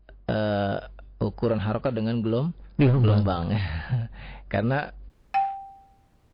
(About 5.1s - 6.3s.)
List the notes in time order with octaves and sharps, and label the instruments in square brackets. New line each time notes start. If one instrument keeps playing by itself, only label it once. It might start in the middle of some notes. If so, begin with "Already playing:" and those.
[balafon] G5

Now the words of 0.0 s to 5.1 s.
eh, ukuran harokah dengan gelom Gelombang. gelombang. Karena